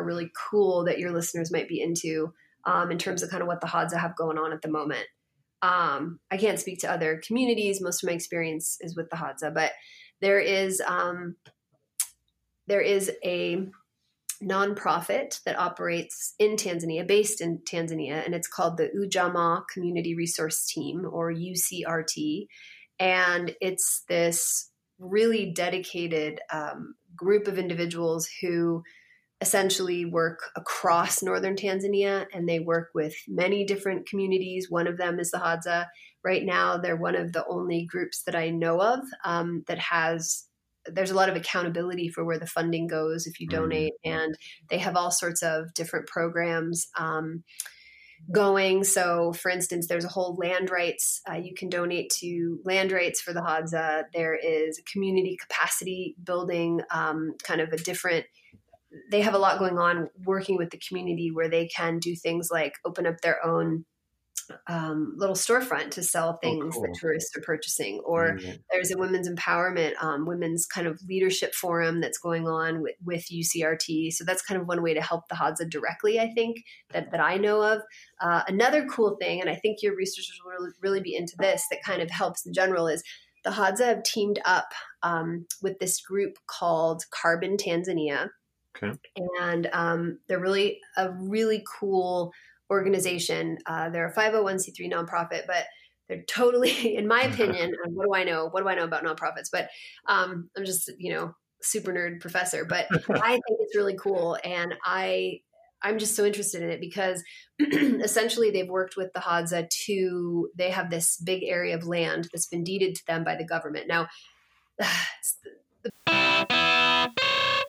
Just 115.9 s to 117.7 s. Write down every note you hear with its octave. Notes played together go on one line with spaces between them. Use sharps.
G3 E4
B3 E4
C5 C#5